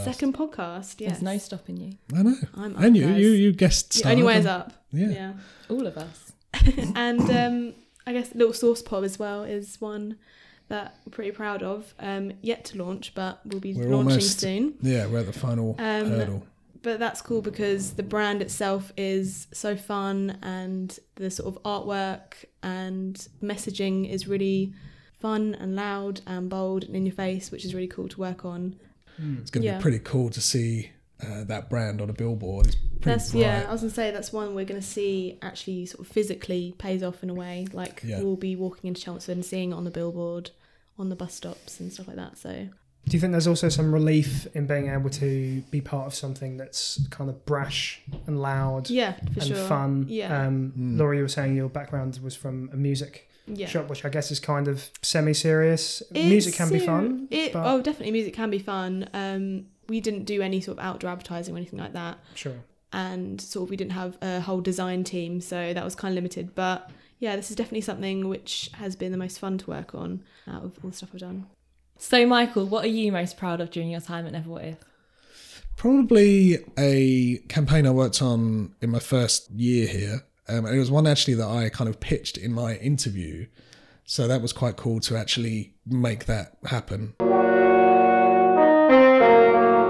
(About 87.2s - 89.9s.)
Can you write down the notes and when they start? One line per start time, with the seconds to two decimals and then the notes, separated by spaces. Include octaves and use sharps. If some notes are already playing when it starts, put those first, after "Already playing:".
Already playing: A#2 F#3
87.30 F#4
88.56 D#4
88.88 C4
89.19 A2 F#3 A#3
89.52 A#3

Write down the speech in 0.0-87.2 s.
Second podcast, yes. There's no stopping you. I know. I'm and you, guys. you, you guest The only way is up. Yeah. Yeah. All of us. and um, I guess Little Sauce Pot as well is one that we're pretty proud of. Um, yet to launch, but we'll be We're launching almost- soon. Yeah, we're at the final Um, hurdle. But that's cool because the brand itself is so fun and the sort of artwork and messaging is really fun and loud and bold and in your face, which is really cool to work on. It's going to yeah. be pretty cool to see uh, that brand on a billboard. It's pretty That's bright. yeah. I was gonna say that's one we're gonna see actually sort of physically pays off in a way. Like Yeah. we'll be walking into Chelmsford and seeing it on the billboard, on the bus stops and stuff like that. So Do you think there's also some relief in being able to be part of something that's kind of brash and loud yeah, for and sure. fun? Yeah, Um, Mm. Laura, you were saying your background was from a music yeah. shop, which I guess is kind of semi-serious. It's music can be fun. It, but- oh, definitely, music can be fun. Um, we didn't do any sort of outdoor advertising or anything like that, Sure. and sort of we didn't have a whole design team, so that was kind of limited. But yeah, this is definitely something which has been the most fun to work on out of all the stuff I've done. So, Michael, what are you most proud of during your time at Never What If? Probably a campaign I worked on in my first year here. Um, and it was one actually that I kind of pitched in my interview. So that was quite cool to actually make that happen.